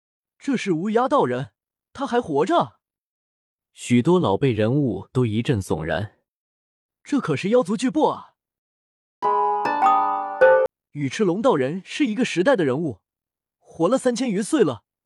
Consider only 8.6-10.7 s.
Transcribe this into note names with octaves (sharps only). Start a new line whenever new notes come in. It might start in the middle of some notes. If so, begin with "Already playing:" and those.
G#3 B5
D4 D5 A5 A#5
G5 B5 D#6
G4 A4 C5